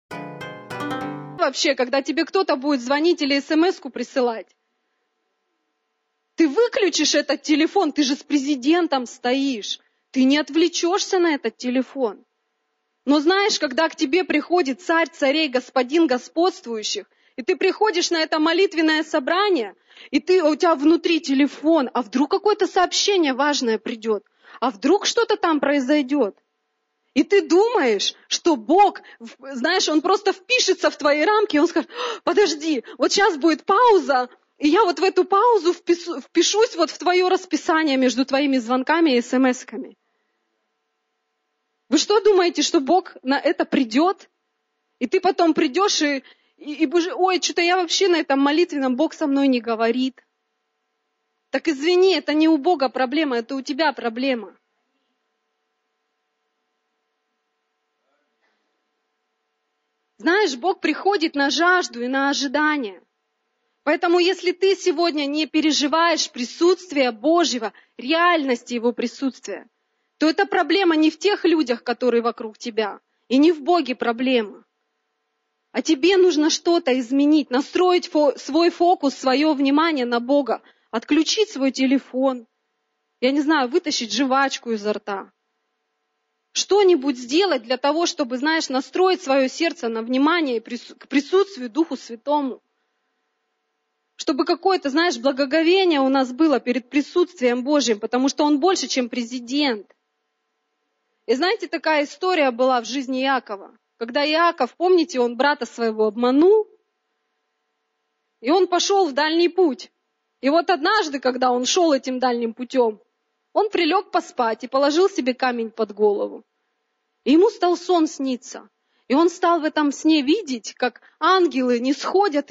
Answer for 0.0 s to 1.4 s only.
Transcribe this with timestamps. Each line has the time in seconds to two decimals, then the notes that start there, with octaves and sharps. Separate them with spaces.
0.11 D3 F3 G#3 B4
0.41 B2 G#3 C5
0.70 B2 G3 B4
0.80 D4
0.91 C4
1.01 D3 G3